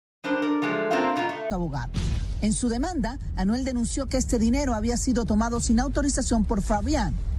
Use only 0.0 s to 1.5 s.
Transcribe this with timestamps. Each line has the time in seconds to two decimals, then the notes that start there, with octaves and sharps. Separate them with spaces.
0.24 G3 D4 A#4 C5
0.42 A#4 D5
0.62 F3 F#3 G#3 A3
0.91 A#3 C4 D4 F4 A#4 F5
1.16 G#2 B2 F4 A#5
1.29 A3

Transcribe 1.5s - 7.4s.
abogados. En su demanda, Anuel denunció que este dinero había sido tomado sin autorización por Fabián.